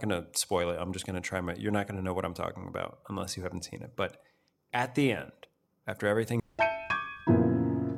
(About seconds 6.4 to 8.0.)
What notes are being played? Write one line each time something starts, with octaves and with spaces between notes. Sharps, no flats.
E5 A5 G6 C#7 D#7
C#6 D6 G6 G#6 D#7
F#2 A#2 C#3 F3 B3 E4